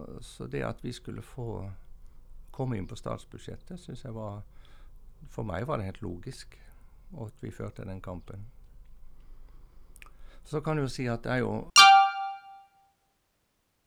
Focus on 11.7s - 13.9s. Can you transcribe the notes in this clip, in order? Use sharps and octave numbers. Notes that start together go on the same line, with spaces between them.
G5 D6 F6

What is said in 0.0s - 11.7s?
så det at vi skulle få komme inn på statsbudsjettet, syns jeg var For meg var det helt logisk at vi førte den kampen. Så kan du jo si at det er jo